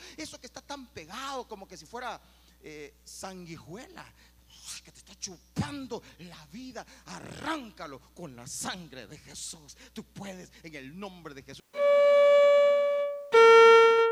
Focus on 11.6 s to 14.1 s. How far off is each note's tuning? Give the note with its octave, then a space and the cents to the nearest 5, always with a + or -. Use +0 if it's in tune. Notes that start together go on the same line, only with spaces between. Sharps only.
D5 -40
A#4 -35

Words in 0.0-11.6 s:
Eso que está tan pegado como que si fuera eh, sanguijuela que te está chupando la vida, arráncalo con la sangre de Jesús. Tú puedes en el nombre de Jesús.